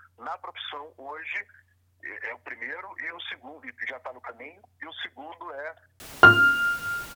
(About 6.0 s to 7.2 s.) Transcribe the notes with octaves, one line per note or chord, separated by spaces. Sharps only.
F6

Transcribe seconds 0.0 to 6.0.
na profissão hoje. É, é o primeiro e o segundo, e já está no caminho. E o segundo é